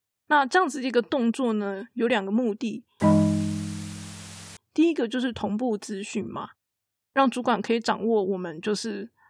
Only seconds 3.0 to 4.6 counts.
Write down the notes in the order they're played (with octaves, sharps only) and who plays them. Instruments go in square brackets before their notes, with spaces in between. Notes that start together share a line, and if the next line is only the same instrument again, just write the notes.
[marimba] G2 E3 G#3 D#4 D#5 B5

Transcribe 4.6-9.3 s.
第一个就是同步资讯嘛，让主管可以掌握我们就是